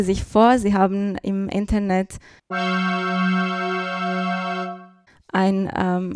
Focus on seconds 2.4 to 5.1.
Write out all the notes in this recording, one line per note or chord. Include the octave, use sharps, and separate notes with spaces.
F#3 F5 C#6 E6 G6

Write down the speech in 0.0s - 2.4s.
sich vor, Sie haben im Internet